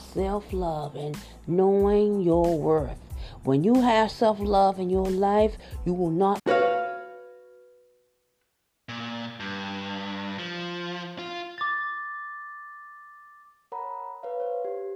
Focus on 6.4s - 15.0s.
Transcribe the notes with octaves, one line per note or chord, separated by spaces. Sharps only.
F#4 B4 C#5 F5
A#2
G2
F3
F4
D6 A6
A#4 C#5 F#5 A#5 B5
B4 C#5 F5
C5 C#5
G4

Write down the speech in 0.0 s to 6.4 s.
self love and knowing your worth. When you have self love in your life, you will not